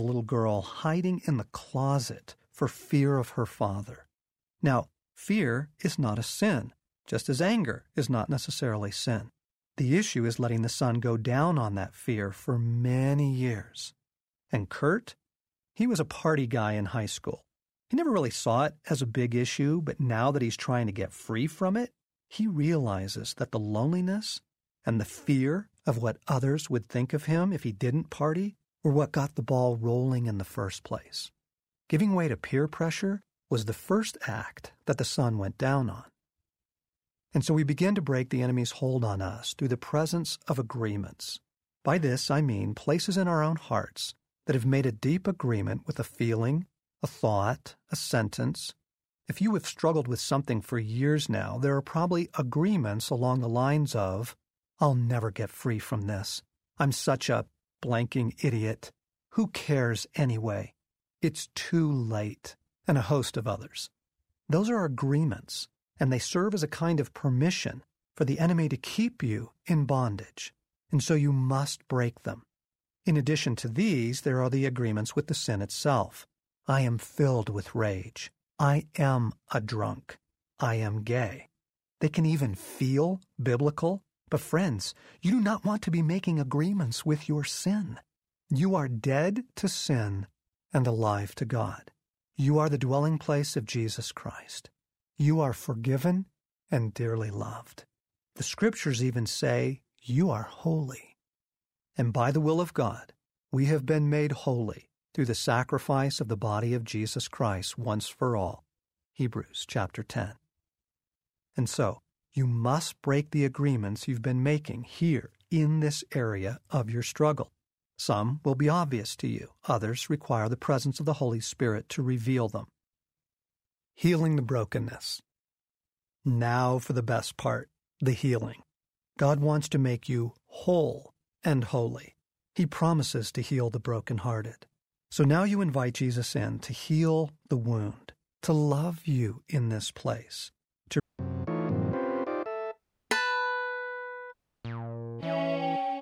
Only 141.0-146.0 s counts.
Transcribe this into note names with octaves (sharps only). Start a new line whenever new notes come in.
F#2 C3
E3 A3 D#4 F4 C#5
G2 A#2 D#3 F3 F#3 C4
C4 C#4 F4 G4 B4 C5
D#4 F4 G4 C5 D5
A4 E5
B4 A5
A#2
E3 C#4 E5
G5